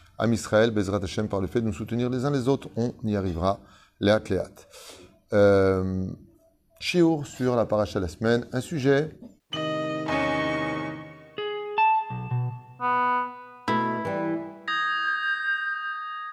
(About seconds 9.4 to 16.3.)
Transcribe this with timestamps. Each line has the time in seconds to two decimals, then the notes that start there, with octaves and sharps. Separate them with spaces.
9.53 A2 C3 D#3 D#5 F#7
10.08 E2 C#4 D#5 C#6
11.38 G#4
11.78 A5
12.10 B1
12.31 B2
12.81 B3
13.68 B2 A3 E4
14.05 E3 G3
14.68 D#6 G6 G#6 A#6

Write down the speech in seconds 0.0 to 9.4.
Am Israël, Bezrat Hashem, par le fait de nous soutenir les uns les autres, on y arrivera, léat léat. Euh, sur la paracha de la semaine, un sujet